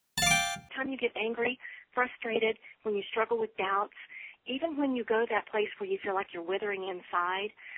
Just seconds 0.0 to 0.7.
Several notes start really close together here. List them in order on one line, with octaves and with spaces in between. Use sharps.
A5 F5 D6 G5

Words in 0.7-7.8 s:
time you get angry, frustrated, when you struggle with doubts, even when you go to that place where you feel like you're withering inside,